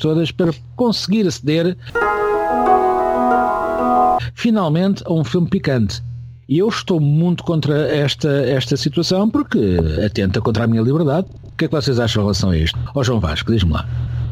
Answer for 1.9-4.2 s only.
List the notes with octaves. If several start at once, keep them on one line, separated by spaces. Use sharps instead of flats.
A#4
G#3 G#4
G#3
E4
B3
G#3 F#4
G#3
E4
B3
G#3 A#4
G#3
E4
B3
G#3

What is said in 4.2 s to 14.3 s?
finalmente a um filme picante. E eu estou muito contra esta, esta situação porque atenta contra a minha liberdade. O que é que vocês acham em relação a isto? Ó João Vasco, diz-me lá.